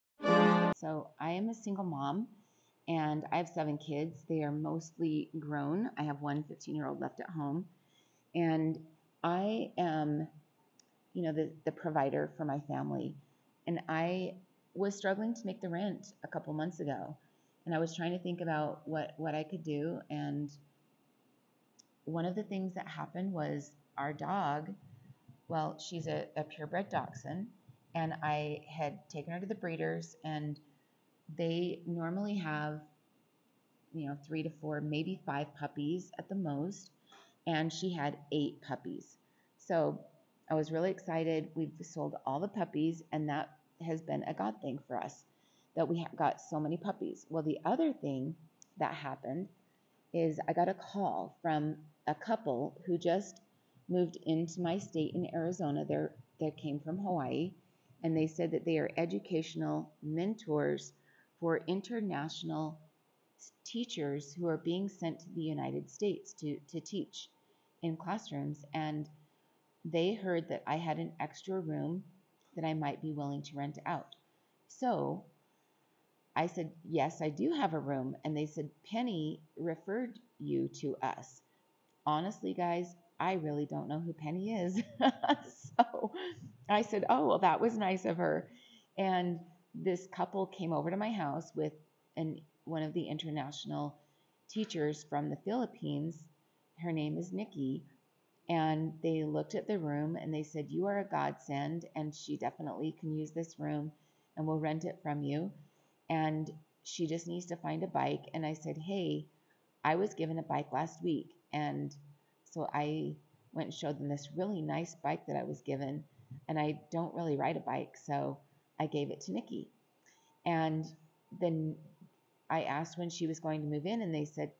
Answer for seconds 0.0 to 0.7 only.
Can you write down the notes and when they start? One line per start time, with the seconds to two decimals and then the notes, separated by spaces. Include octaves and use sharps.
0.22 F3 G#3 D4 D5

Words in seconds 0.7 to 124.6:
So I am a single mom and I have seven kids. They are mostly grown. I have one 15 year old left at home. And I am, you know, the, the provider for my family. And I was struggling to make the rent a couple months ago. And I was trying to think about what, what I could do. And one of the things that happened was our dog, well, she's a, a purebred dachshund. And I had taken her to the breeders and they normally have, you know, three to four, maybe five puppies at the most. And she had eight puppies. So I was really excited. We've sold all the puppies, and that has been a God thing for us that we got so many puppies. Well, the other thing that happened is I got a call from a couple who just moved into my state in Arizona. They're, they came from Hawaii, and they said that they are educational mentors for international teachers who are being sent to the United States to, to teach in classrooms. And they heard that I had an extra room that I might be willing to rent out. So I said, Yes, I do have a room. And they said, Penny referred you to us. Honestly, guys, I really don't know who Penny is. so I said, Oh, well, that was nice of her. And this couple came over to my house with an one of the international teachers from the Philippines. Her name is Nikki. And they looked at the room and they said, You are a godsend, and she definitely can use this room and we'll rent it from you. And she just needs to find a bike. And I said, Hey, I was given a bike last week. And so I went and showed them this really nice bike that I was given. And I don't really ride a bike. So I gave it to Nikki. And then I asked when she was going to move in, and they said